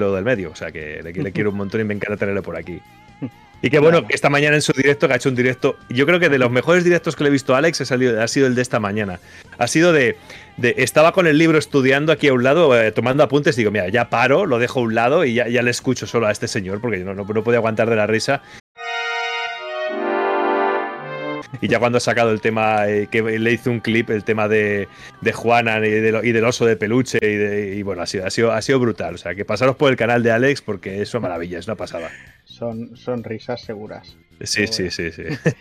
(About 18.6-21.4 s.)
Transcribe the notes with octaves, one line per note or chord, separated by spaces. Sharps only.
A#4 F5 F#5 D#6 A#6
F#4 D#5
A3 B3 D4 F4 G4
D3 C5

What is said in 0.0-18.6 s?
lo del medio. O sea, que le, le quiero un montón y me encanta tenerlo por aquí. Y que bueno, esta mañana en su directo, que ha hecho un directo, yo creo que de los mejores directos que le he visto a Alex ha, salido, ha sido el de esta mañana. Ha sido de, estaba con el libro estudiando aquí a un lado, eh, tomando apuntes, digo, mira, ya paro, lo dejo a un lado y ya, le escucho solo a este señor, porque yo no, no, podía aguantar de la risa.